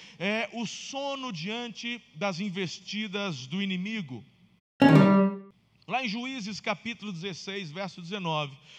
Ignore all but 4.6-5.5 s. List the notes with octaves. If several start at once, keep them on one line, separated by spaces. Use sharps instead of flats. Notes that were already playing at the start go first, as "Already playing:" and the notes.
C#4
D#3
G3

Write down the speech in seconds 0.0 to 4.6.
é o sono diante das investidas do inimigo.